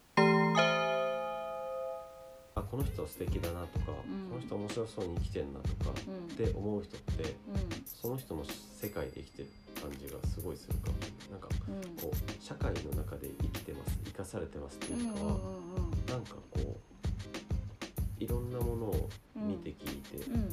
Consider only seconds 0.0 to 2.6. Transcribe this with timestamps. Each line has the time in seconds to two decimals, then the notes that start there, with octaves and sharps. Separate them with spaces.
0.17 E3 A3 G4 A#5 C7
0.55 C5 E5 G#5 D#6